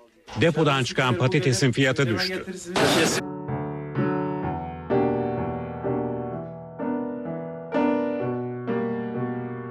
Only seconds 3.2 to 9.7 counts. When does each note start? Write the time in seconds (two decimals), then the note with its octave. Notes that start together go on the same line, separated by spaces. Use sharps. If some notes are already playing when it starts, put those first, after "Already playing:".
Already playing: D2 D3 F#3
3.48 D2
3.95 D3 F#3
4.43 E2
4.90 B2 A#3 D4 G4
5.37 E2
5.83 B2 A#3 D4 G4
6.32 E3
6.79 B3 D4 A#4
7.25 E3
7.72 B3 D4 A#4
8.20 B2
8.67 G3 A#3
9.14 B2